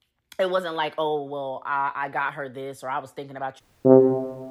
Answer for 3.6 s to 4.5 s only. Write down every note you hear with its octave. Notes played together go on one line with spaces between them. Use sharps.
C3